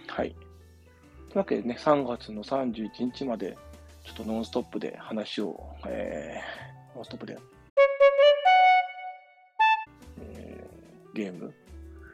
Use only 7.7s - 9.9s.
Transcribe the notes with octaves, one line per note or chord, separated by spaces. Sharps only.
C#5
C#5
C#5
D5
F#5
A5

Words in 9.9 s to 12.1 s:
えー、ゲーム